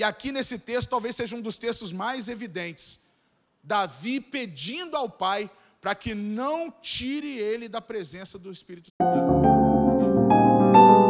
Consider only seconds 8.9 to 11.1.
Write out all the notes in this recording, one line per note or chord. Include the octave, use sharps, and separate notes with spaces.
F3 F#5
C#3
D2
A3 G5
F3
C#3
C4
G3
A#2
D#4 G#5
C4
G3
B3 A5
G#3